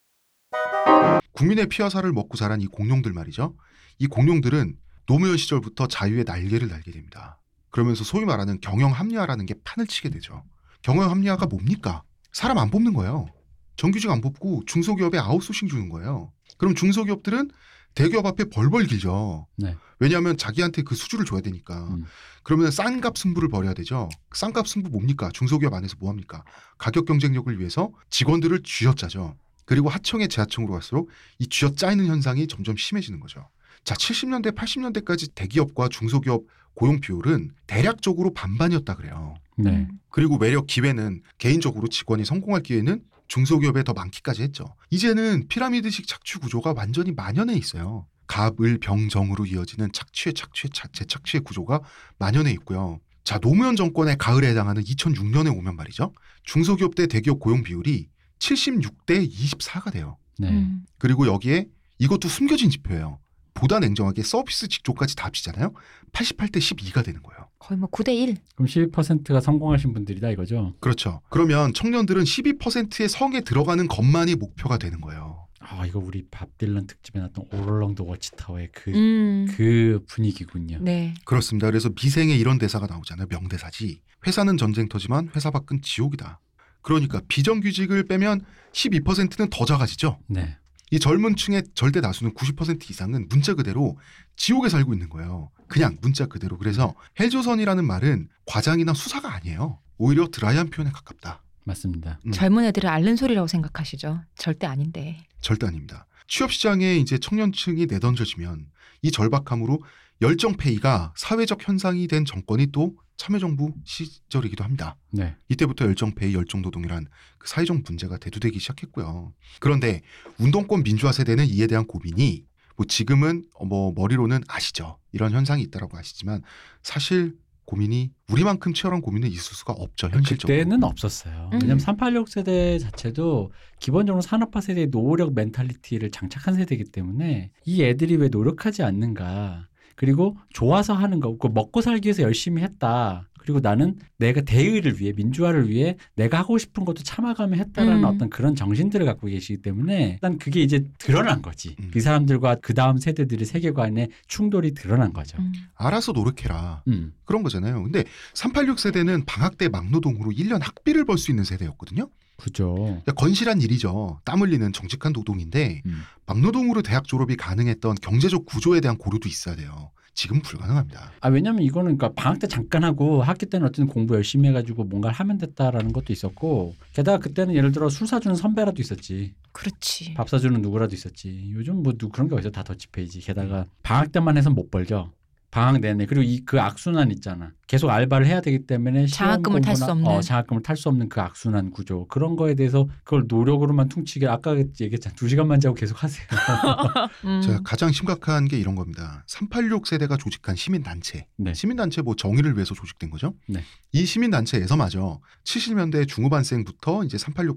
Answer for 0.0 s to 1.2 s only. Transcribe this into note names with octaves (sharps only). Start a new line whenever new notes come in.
B4 D#5 F#5
G4 D#5
C4 D#4 G4 C5 C#5 G5
D#3 F3 C4 D#4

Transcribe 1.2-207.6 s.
국민의 피와 살을 먹고 자란 이 공룡들 말이죠. 이 공룡들은 노무현 시절부터 자유의 날개를 달게 됩니다. 그러면서 소위 말하는 경영 합리화라는 게 판을 치게 되죠. 경영 합리화가 뭡니까? 사람 안 뽑는 거예요. 정규직 안 뽑고 중소기업에 아웃소싱 주는 거예요. 그럼 중소기업들은 대기업 앞에 벌벌 길죠. 네. 왜냐하면 자기한테 그 수주를 줘야 되니까. 음. 그러면 싼값 승부를 벌여야 되죠. 싼값 승부 뭡니까? 중소기업 안에서 뭐 합니까? 가격 경쟁력을 위해서 직원들을 쥐어짜죠. 그리고 하청에 재하청으로 갈수록 이 쥐어짜이는 현상이 점점 심해지는 거죠. 자, 70년대, 80년대까지 대기업과 중소기업 고용 비율은 대략적으로 반반이었다 그래요. 네. 그리고 외려 기회는 개인적으로 직원이 성공할 기회는 중소기업에 더 많기까지 했죠. 이제는 피라미드식 착취 구조가 완전히 만연해 있어요. 갑을 병정으로 이어지는 착취의 착취의 착- 재착취의 구조가 만연해 있고요. 자, 노무현 정권의 가을에 해당하는 2006년에 오면 말이죠. 중소기업 대 대기업 고용 비율이 76대 24가 돼요. 네. 음. 그리고 여기에 이것도 숨겨진 지표예요. 보다 냉정하게 서비스 직조까지 다 합치잖아요. 88대 12가 되는 거예요. 거의 뭐 9대 1. 그럼 12%가 성공하신 분들이다 이거죠. 그렇죠. 그러면 청년들은 12%의 성에 들어가는 것만이 목표가 되는 거예요. 아 이거 우리 밥 딜런 특집에 나왔던 오롤렁도 워치타워의 그, 음. 그 분위기군요. 네. 그렇습니다. 그래서 미생에 이런 대사가 나오잖아요. 명대사지. 회사는 전쟁터지만 회사 밖은 지옥이다. 그러니까 비정규직을 빼면 12%는 더 작아지죠. 네. 이 젊은 층의 절대 다수는 90% 이상은 문자 그대로 지옥에 살고 있는 거예요. 그냥 문자 그대로. 그래서 헬조선이라는 말은 과장이나 수사가 아니에요. 오히려 드라이한 표현에 가깝다. 맞습니다. 음. 젊은 애들을 앓는 소리라고 생각하시죠. 절대 아닌데. 절대 아닙니다. 취업 시장에 이제 청년층이 내던져지면 이 절박함으로 열정 페이가 사회적 현상이 된 정권이 또 참여정부 시절이기도 합니다. 네. 이때부터 열정페이, 열정노동이란 그 사회적 문제가 대두되기 시작했고요. 그런데 운동권 민주화 세대는 이에 대한 고민이 뭐 지금은 어뭐 머리로는 아시죠. 이런 현상이 있다라고 아시지만 사실 고민이 우리만큼 치열한 고민은 있을 수가 없죠. 현실적으로. 그때는 없었어요. 음. 왜냐면 386 세대 자체도 기본적으로 산업화 세대의 노력 mentality를 장착한 세대이기 때문에 이 애들이 왜 노력하지 않는가. 그리고 좋아서 하는 거, 그 먹고 살기 위해서 열심히 했다. 그리고 나는 내가 대의를 위해 민주화를 위해 내가 하고 싶은 것도 참아가며 했다라는 음. 어떤 그런 정신들을 갖고 계시기 때문에 일단 그게 이제 드러난 거지. 음. 이 사람들과 그 다음 세대들의 세계관의 충돌이 드러난 거죠. 음. 알아서 노력해라. 음. 그런 거잖아요. 근데 386 세대는 방학 때 막노동으로 1년 학비를 벌수 있는 세대였거든요. 그죠. 그러니까 건실한 일이죠. 땀 흘리는 정직한 노동인데 음. 막노동으로 대학 졸업이 가능했던 경제적 구조에 대한 고려도 있어야 돼요. 지금 불가능합니다. 아 왜냐면 이거는 그러니까 방학 때 잠깐 하고 학기 때는 어쨌든 공부 열심히 해가지고 뭔가를 하면 됐다라는 것도 있었고 게다가 그때는 예를 들어 술 사주는 선배라도 있었지. 그렇지. 밥 사주는 누구라도 있었지. 요즘 뭐누 그런 게 어디서 다 더치페이지. 게다가 방학 때만 해서 못 벌죠 방학 내내 그리고 이그 악순환 있잖아 계속 알바를 해야 되기 때문에 장학금을 탈수 공부나- 없는. 어, 장학금을 탈수 없는 그 악순환 구조 그런 거에 대해서 그걸 노력으로만 퉁치게 아까 얘기했잖아 두 시간만 자고 계속 하세요 음. 제가 가장 심각한 게 이런 겁니다. 386 세대가 조직한 시민 단체. 네. 시민 단체 뭐 정의를 위해서 조직된 거죠. 네. 이 시민 단체에서 마저 70년대 중후반생부터 이제 386